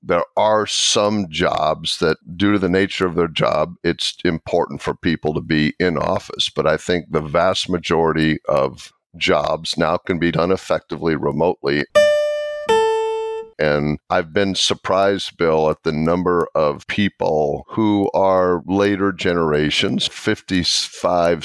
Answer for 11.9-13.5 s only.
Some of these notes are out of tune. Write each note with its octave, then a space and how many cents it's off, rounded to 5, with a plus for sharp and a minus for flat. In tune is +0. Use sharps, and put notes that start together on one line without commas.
D5 +20
A4 +15